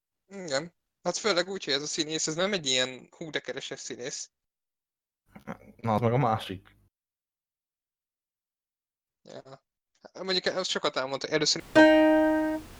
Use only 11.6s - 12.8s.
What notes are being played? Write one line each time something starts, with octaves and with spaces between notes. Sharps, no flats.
D#4 G5